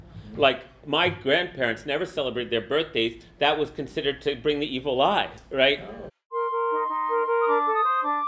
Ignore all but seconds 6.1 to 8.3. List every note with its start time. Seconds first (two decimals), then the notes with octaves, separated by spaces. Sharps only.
6.31 A#4 C6
6.50 A#4
6.69 D#4
6.88 D#4
7.08 A#4
7.26 A#4
7.39 D#6
7.45 D4 D6
7.65 A4
7.74 D#6
7.83 C5
8.02 D4 D6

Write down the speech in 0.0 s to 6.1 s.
Like my grandparents never celebrated their birthdays. That was considered to bring the evil eye, right?